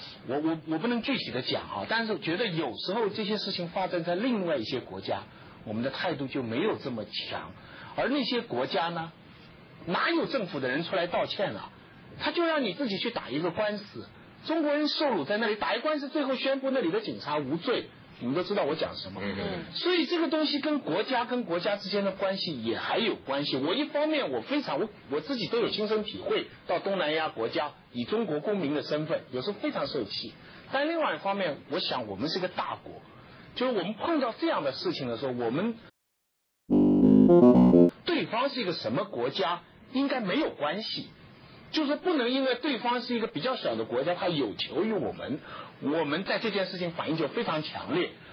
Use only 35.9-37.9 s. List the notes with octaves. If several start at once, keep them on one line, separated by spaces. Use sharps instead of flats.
G1
G#1
F3
B2
B1
F2